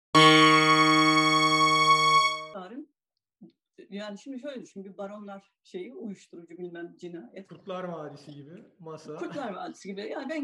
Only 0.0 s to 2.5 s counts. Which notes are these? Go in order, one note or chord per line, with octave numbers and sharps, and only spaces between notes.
D#3 C#6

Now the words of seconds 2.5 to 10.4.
Ağar'ın yani şimdi şöyle düşün bir baronlar şeyi uyuşturucu bilmem cinayet. Kurtlar Vadisi gibi masa. Kurtlar Vadisi gibi. Yani ben